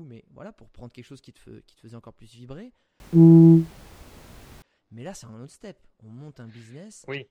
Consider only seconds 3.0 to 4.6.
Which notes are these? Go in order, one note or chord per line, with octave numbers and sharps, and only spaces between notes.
E3